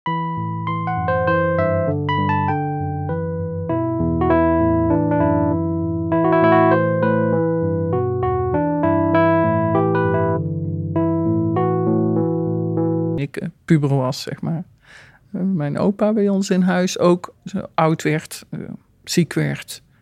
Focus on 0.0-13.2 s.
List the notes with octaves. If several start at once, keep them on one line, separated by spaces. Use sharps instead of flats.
E3 B5
A2
E3 C6
F#5
F#2
C5
E3 C5
G2 E5
D3
B5
G2
A5
D3 G5
F#2
E3 B4
G2
B2 E4
E2
F#4
E3 E4
A2
E3 D4
D4
F#2 E4
E3
A2
E3 E4
F#4
E4
A2 E4
F#4
E3 C5
A2 B4
E3
G2
B2 F#4
E2 F#4
E3 D4
G2 E4
E3 E4
A2
E3 G4
B4
G2
E4
D3
G2
E3 E4
A2
E3 F#4
A2
E3
A2
E3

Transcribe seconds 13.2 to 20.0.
ik eh, puber was, zeg maar, eh, mijn opa bij ons in huis ook oud werd, ziek werd